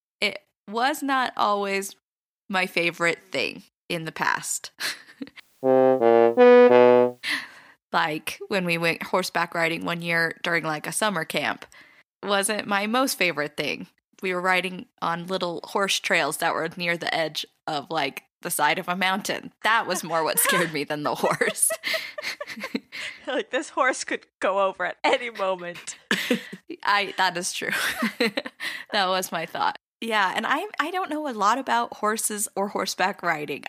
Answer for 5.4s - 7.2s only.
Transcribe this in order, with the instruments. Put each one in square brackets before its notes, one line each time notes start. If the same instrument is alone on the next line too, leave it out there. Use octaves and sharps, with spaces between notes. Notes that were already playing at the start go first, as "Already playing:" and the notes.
[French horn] C3
A#2
B3
B2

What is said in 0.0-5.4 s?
It was not always my favorite thing in the past.